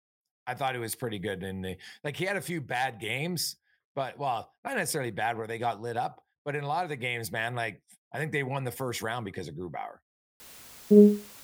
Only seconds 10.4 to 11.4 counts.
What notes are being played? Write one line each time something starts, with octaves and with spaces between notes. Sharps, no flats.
G#3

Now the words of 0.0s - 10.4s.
I thought he was pretty good in the like he had a few bad games, but well, not necessarily bad where they got lit up, but in a lot of the games, man, like I think they won the first round because of Grubauer.